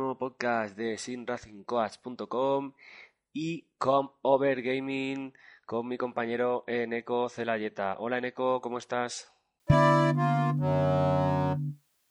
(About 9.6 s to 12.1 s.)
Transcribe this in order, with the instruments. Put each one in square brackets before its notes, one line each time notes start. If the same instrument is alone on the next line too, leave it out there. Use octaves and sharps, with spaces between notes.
[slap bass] D3 B3 [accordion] E4 D5
[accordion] A#3 F4
F#2 F#3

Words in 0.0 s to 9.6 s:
nuevo podcast de sinracingcoach.com y Com Over Gaming con mi compañero Eneco Celayeta. Hola Eneco, ¿cómo estás?